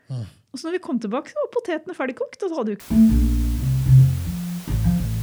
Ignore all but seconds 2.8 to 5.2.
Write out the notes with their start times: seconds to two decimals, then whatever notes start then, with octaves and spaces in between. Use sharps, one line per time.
2.90 A3
3.09 A#1
3.60 C2
3.86 C3
3.98 F2
4.25 F3
4.68 A1
4.84 F3
4.98 A1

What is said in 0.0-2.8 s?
Og så når vi kom tilbake, så var potetene ferdigkokt, og så hadde det jo